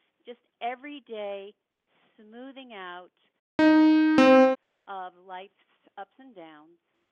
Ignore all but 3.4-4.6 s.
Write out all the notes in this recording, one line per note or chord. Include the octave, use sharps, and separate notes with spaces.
D#4
C4